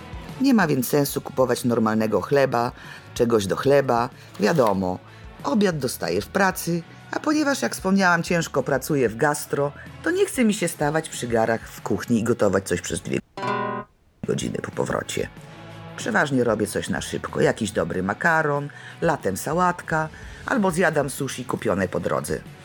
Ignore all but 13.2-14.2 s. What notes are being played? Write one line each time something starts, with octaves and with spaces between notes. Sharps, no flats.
B2 G3 G#3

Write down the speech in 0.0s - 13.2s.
Nie ma więc sensu kupować normalnego chleba, czegoś do chleba. Wiadomo, obiad dostaję w pracy, a ponieważ, jak wspomniałam, ciężko pracuję w gastro, to nie chce mi się stawać przy garach w kuchni i gotować coś przez dwie